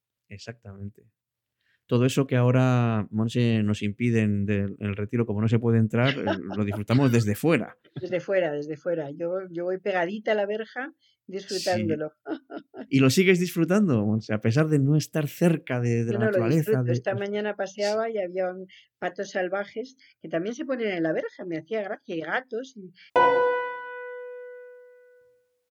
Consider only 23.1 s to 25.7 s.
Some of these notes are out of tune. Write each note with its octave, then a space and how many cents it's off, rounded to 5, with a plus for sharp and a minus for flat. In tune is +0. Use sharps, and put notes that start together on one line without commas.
B4 +0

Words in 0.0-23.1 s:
Exactamente todo eso que ahora Monse nos impiden del el retiro, como no se puede entrar, eh, lo disfrutamos desde fuera. Desde fuera, desde fuera. Yo, yo voy pegadita a la verja disfrutándolo. ¿Y lo sigues disfrutando, a pesar de no estar cerca de, la naturaleza? Esta mañana paseaba y había patos salvajes que también se ponen en la verja, me hacía gracia, y gatos, y